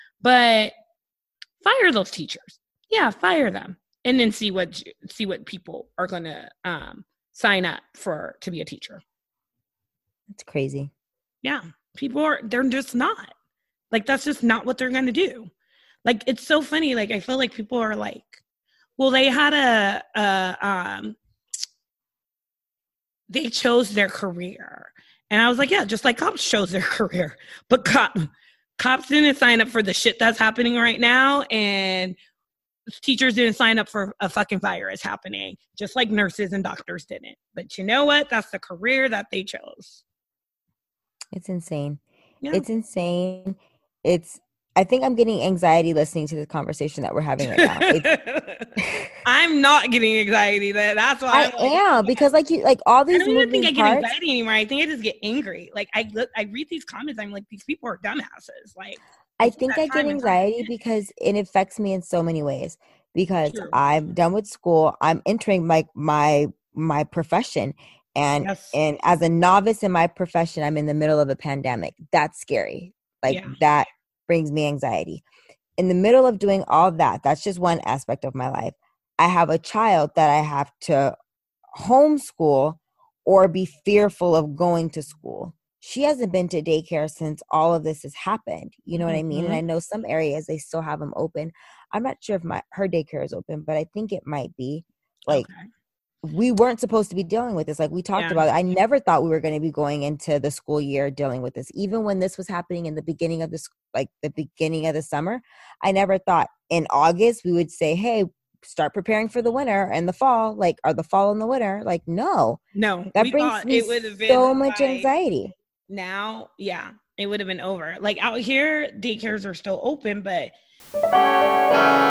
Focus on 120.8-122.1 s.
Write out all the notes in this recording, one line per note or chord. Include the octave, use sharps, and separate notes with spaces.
D5
E5
A3 C#4 G4 C#5 F#5
D5
F#2 C#3 E3 A3 C#4 D5